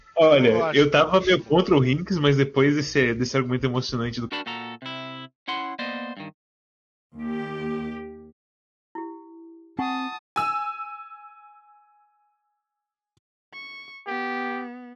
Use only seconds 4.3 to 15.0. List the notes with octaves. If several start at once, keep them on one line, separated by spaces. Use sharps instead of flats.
D4 F#4 A#4 D5 A5 B5
A#2 F#4 A4 A#5
C3 E4
C#4 E4 F#5 C6
A#3 B3 C5 D5 D#5
G2 D#3
D#2 G4
E4 G4
C4 F#5 G#5 A5 C#6 D#6
G#5 E6
C#6
B3 G4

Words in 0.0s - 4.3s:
Olha, Eu eu tava meio contra o Rinks, mas depois desse, desse argumento emocionante do